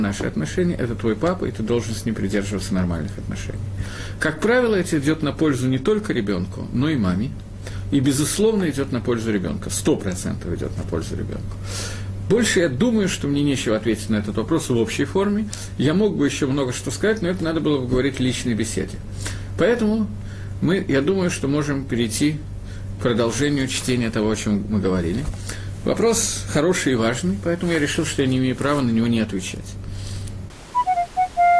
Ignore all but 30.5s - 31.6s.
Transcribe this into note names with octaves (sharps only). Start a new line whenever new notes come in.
B5
F#5
F5
F#5
F5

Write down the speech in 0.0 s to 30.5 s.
наши отношения, это твой папа, и ты должен с ним придерживаться нормальных отношений. Как правило, это идет на пользу не только ребенку, но и маме, и, безусловно, идет на пользу ребенка. Сто процентов идет на пользу ребенка. Больше я думаю, что мне нечего ответить на этот вопрос в общей форме. Я мог бы еще много что сказать, но это надо было бы говорить в личной беседе. Поэтому мы, я думаю, что можем перейти к продолжению чтения того, о чем мы говорили. Вопрос хороший и важный, поэтому я решил, что я не имею права на него не отвечать.